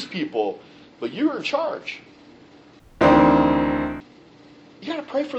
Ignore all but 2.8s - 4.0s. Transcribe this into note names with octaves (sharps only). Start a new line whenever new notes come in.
D2 D#3 E3 C4 D4 G5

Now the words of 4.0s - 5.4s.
You got to pray for